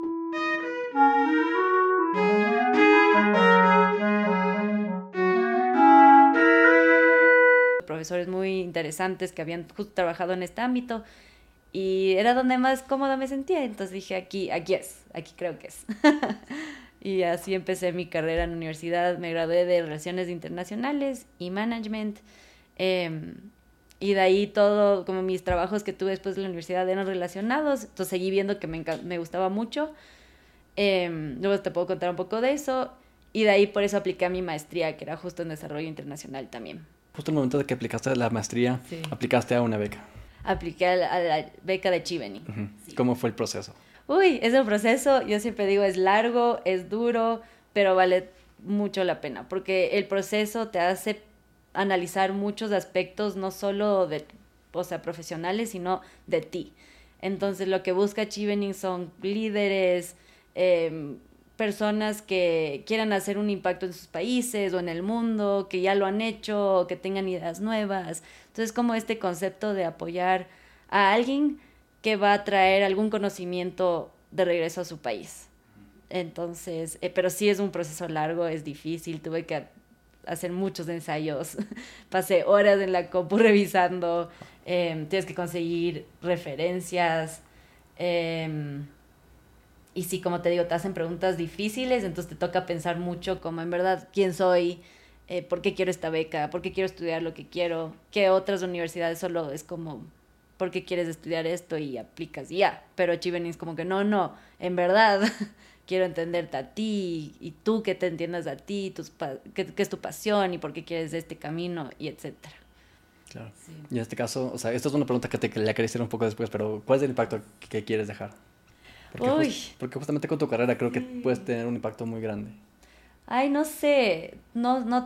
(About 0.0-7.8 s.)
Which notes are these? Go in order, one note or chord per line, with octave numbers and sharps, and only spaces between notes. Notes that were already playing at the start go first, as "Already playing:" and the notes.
Already playing: E4
D#5
B4
C#4 A#4
C#4
D#4
E4
F#4
F#4
F#4
E4
F#3 G#4
G#3
A#3
B3
D#4 G#4
E4
G#3
F#3 A#4
G#4
G#3 G#4
F#3
G#3
G#3
F#3
F#3 F#4
A#3
B3
C#4 E4
E4 A#4
B4